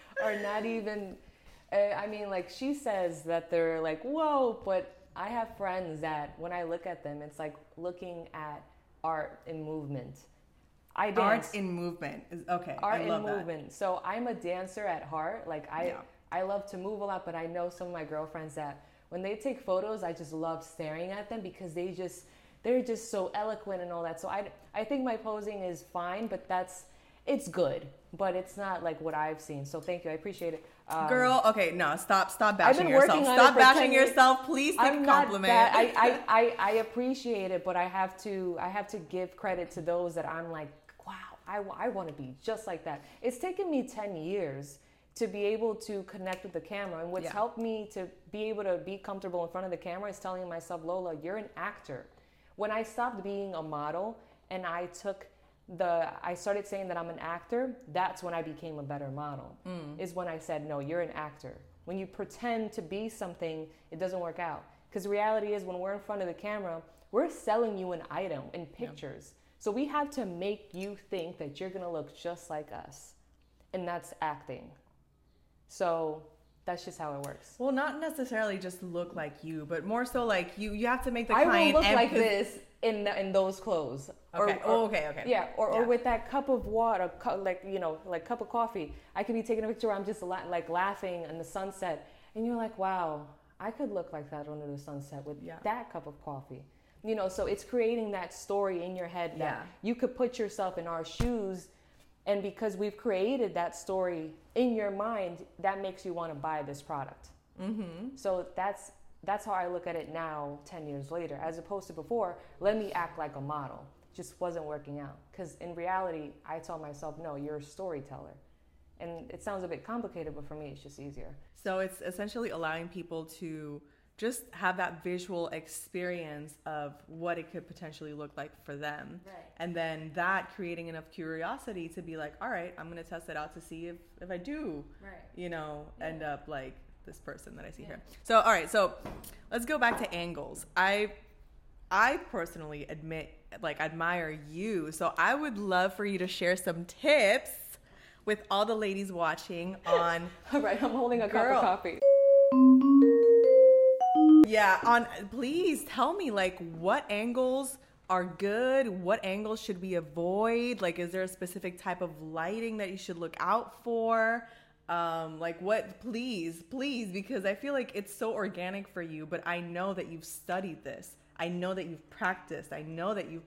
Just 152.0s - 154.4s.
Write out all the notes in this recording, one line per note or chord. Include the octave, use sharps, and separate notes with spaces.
C#5
C4
C#4
A#4
A#4
C5
F#5
D#4
D#4